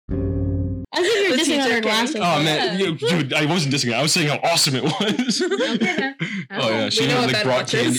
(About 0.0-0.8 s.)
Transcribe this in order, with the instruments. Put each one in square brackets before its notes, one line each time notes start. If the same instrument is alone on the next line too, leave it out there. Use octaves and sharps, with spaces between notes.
[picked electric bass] A1 F#2 C3